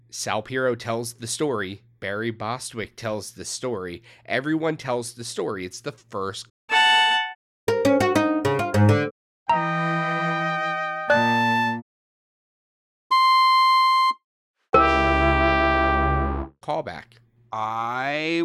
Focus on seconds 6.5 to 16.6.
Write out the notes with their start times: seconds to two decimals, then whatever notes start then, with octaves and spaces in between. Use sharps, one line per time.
6.71 F#5 A5
7.68 A#4
7.85 C#4
8.00 F#4
8.15 D#4
8.45 C#3
8.59 F4
8.74 G#2
8.89 D3
9.49 E3 D#5 G5 A#5
11.10 A#2 D5 A5 F#6
13.11 C6
14.74 C#2 E4 G4 A#4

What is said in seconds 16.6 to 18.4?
callback. I